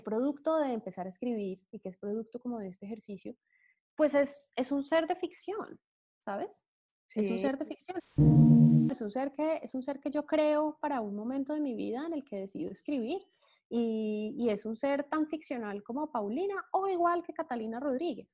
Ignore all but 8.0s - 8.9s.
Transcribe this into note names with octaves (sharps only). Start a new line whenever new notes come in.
D3 D#3 A3 A#3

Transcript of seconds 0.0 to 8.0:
producto de empezar a escribir y que es producto como de este ejercicio, pues es, es un ser de ficción, ¿sabes? Es un ser de ficción,